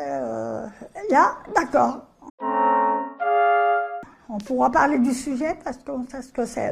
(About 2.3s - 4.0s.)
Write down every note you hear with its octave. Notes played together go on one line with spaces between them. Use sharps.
A3 C4 C#4 C5 A#5
G#4 D5 F5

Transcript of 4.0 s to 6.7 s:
on pourra parler du sujet parce qu'on sait ce que c'est.